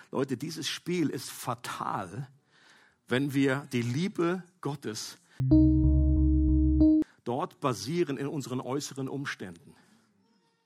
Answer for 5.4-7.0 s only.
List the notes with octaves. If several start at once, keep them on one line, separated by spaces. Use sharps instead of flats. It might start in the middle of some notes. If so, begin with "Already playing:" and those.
Already playing: C3
C#2 D#4
C#2
C#2
C#2
D#4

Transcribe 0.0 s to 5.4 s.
Leute, dieses Spiel ist fatal, wenn wir die Liebe Gottes